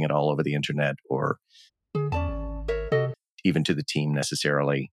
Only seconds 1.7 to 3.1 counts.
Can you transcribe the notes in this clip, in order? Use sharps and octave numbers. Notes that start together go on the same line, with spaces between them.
D3 G#4
E2 C#4 D5 A5
G#1
A#4 C#5 E5
C3 F#4 A4 D#5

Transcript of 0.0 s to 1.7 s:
it all over the internet or